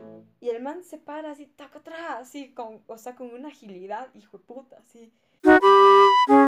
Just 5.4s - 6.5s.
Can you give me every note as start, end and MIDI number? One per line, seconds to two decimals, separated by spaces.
5.45 5.56 63
5.45 5.57 66
5.62 6.05 67
5.62 6.24 83
6.28 6.45 61
6.28 6.41 68